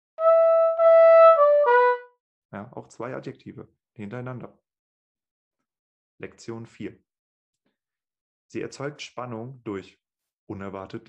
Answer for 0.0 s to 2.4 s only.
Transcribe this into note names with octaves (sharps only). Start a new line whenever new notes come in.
E5
E5
D5
B4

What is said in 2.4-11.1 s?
Ja, auch zwei Adjektive hintereinander. Lektion 4. Sie erzeugt Spannung durch unerwartet